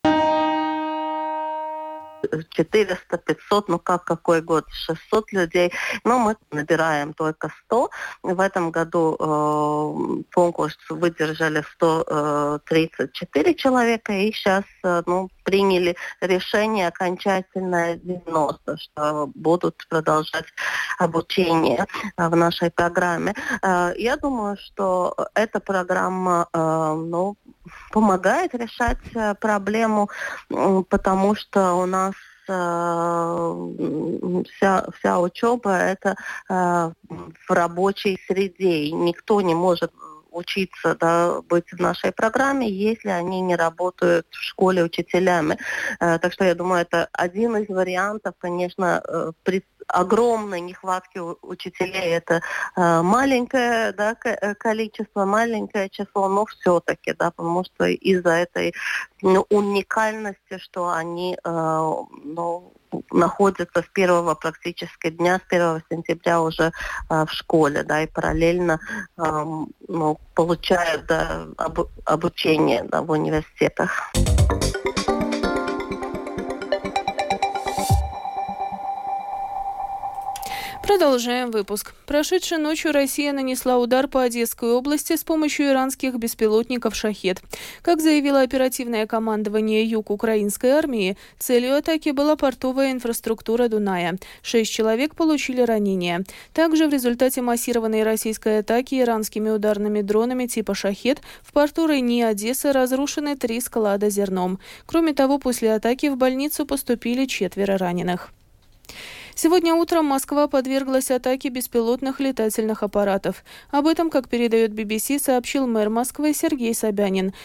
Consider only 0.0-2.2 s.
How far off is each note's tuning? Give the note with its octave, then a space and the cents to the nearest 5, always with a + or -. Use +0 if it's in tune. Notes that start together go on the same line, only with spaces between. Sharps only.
D#4 +0 G5 +15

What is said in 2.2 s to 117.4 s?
400, 500, ну как какой год, 600 людей, но мы набираем только 100. В этом году э, конкурс выдержали 134 человека, и сейчас э, ну, приняли решение окончательное 90, что будут продолжать обучение в нашей программе. Э, я думаю, что эта программа э, ну, помогает решать э, проблему, потому что у нас э, вся, вся учеба это э, в рабочей среде. И никто не может учиться да, быть в нашей программе, если они не работают в школе учителями. Э, так что я думаю, это один из вариантов, конечно, э, при огромной нехватки учителей это э, маленькое да, э, количество, маленькое число, но все-таки, да, потому что из-за этой ну, уникальности, что они э, ну, находятся с первого практически дня, с 1 сентября уже э, в школе, да, и параллельно э, ну, получают да, об, обучение да, в университетах. Продолжаем выпуск. Прошедшей ночью Россия нанесла удар по Одесской области с помощью иранских беспилотников «Шахет». Как заявило оперативное командование Юг украинской армии, целью атаки была портовая инфраструктура Дуная. Шесть человек получили ранения. Также в результате массированной российской атаки иранскими ударными дронами типа «Шахет» в порту Рейни Одессы разрушены три склада зерном. Кроме того, после атаки в больницу поступили четверо раненых. Сегодня утром Москва подверглась атаке беспилотных летательных аппаратов. Об этом, как передает BBC, сообщил мэр Москвы Сергей Собянин.